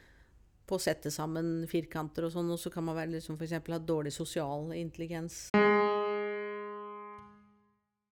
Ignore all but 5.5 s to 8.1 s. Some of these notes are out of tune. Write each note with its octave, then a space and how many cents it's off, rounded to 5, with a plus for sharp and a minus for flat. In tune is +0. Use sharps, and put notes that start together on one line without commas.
G#3 -10